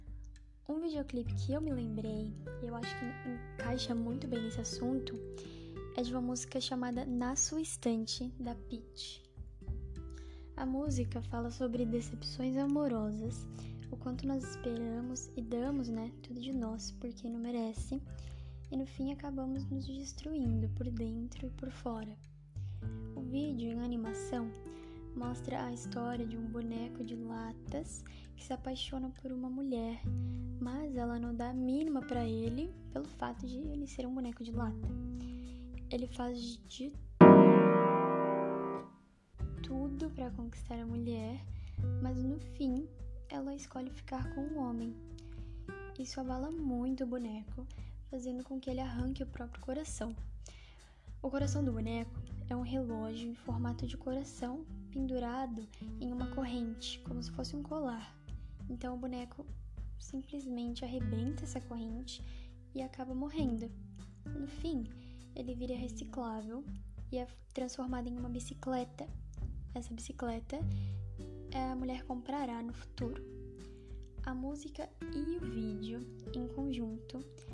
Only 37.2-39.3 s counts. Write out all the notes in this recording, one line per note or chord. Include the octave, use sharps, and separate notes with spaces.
E3 F#3 G3 A#3 C4 D#4